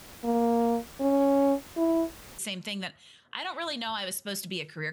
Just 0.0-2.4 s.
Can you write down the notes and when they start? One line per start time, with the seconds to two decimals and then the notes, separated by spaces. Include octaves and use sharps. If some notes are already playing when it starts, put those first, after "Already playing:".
0.24 A#3
1.01 C#4
1.77 E4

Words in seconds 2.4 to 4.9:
same thing that I don't really know I was supposed to be a career